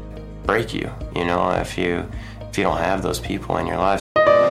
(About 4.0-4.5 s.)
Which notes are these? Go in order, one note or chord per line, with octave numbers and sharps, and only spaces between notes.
C3 F3 C4 D#5
D5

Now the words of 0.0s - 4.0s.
break you, you know, if you if you don't have those people in your life.